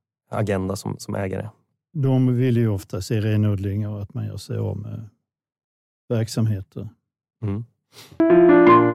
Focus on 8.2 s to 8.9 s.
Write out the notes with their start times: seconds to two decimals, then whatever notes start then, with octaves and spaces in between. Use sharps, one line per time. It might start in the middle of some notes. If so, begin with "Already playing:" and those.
Already playing: E4
8.30 F3
8.49 D4
8.67 A#2 C6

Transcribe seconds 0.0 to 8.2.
agenda som, som ägare. De vill ju ofta se renodling och att man gör sig av med verksamheter. Mm.